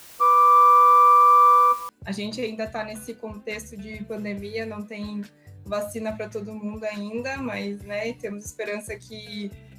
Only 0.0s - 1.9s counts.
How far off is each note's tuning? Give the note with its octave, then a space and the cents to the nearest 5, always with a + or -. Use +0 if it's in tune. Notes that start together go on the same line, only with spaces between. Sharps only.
B4 +0 D6 +0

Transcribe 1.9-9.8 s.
A gente ainda está nesse contexto de pandemia, não tem vacina para todo mundo ainda, mas né, temos esperança que